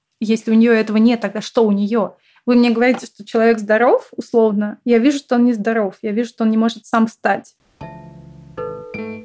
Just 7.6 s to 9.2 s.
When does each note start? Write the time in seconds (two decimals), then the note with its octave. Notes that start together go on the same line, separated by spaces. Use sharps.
7.81 C#2 E3 F3 E5 A5
8.57 G#1 C3 E3 D#4 A4 B4
8.94 G#2 G#3 A3 D7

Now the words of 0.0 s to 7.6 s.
Если у нее этого нет, тогда что у нее? Вы мне говорите, что человек здоров, условно. Я вижу, что он не здоров. Я вижу, что он не может сам встать.